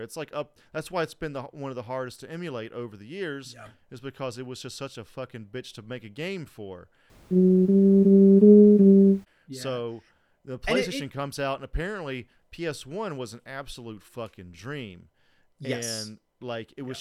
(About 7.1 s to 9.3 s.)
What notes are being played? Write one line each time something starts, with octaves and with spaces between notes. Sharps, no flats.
F#3
G3
G3
G#3
G3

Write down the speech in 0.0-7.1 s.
It's like up. That's why it's been the one of the hardest to emulate over the years. Yeah. Is because it was just such a fucking bitch to make a game for.